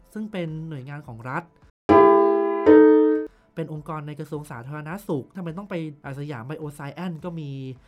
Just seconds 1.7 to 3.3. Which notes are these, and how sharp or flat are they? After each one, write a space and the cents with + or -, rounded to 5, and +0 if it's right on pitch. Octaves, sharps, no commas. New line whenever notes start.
A3 +0 E4 +30 G4 +30
D#4 -10 A4 +0